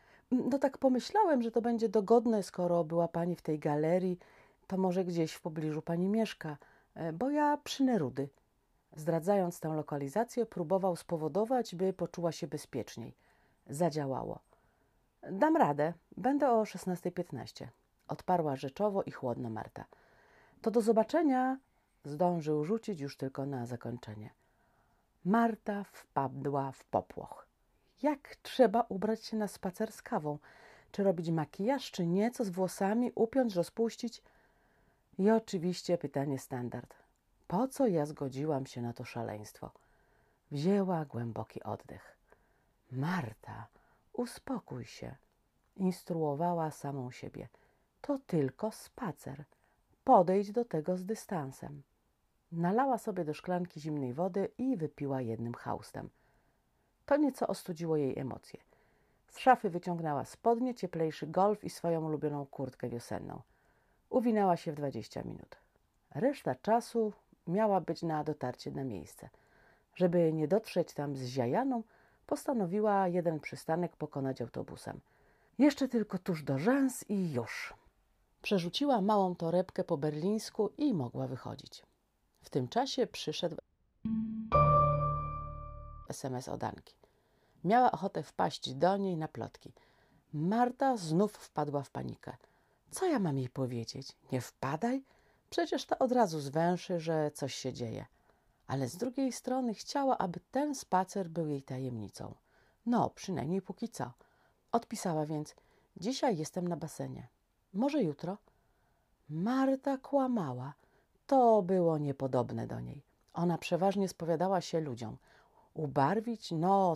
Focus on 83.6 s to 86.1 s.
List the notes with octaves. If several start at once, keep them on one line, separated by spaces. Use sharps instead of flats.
A3
D1 D3 D5 D6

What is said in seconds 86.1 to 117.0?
SMS od Anki. Miała ochotę wpaść do niej na plotki. Marta znów wpadła w panikę. Co ja mam jej powiedzieć? Nie wpadaj? Przecież to od razu zwęszy, że coś się dzieje. Ale z drugiej strony chciała, aby ten spacer był jej tajemnicą. No, przynajmniej póki co. Odpisała więc: Dzisiaj jestem na basenie. Może jutro? Marta kłamała. To było niepodobne do niej. Ona przeważnie spowiadała się ludziom. Ubarwić? No,